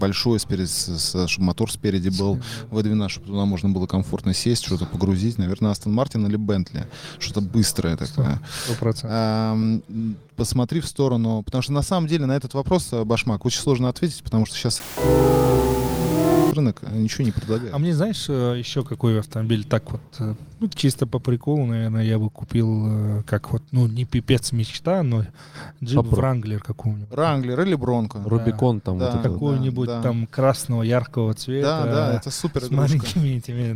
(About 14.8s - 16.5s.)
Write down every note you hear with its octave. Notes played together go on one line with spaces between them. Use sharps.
C2 C3 D#3 B4
A4
G#4
G4
C2 B2
E2
B2
D#4
E4
F4
F#4
D#3